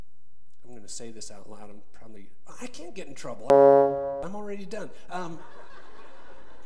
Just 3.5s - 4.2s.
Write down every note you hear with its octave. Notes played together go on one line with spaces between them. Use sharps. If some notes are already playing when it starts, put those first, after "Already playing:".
Already playing: C#3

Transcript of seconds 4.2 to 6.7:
I'm already done. Um,